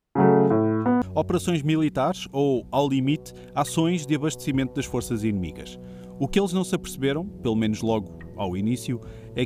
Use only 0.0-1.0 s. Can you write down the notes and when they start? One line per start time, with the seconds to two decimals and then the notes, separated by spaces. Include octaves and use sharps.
0.15 C#3 F#3 A3
0.50 A2
0.86 B3